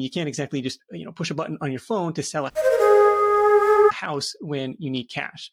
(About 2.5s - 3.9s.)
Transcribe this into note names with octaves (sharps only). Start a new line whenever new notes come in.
D#5
C5
A#4
G#4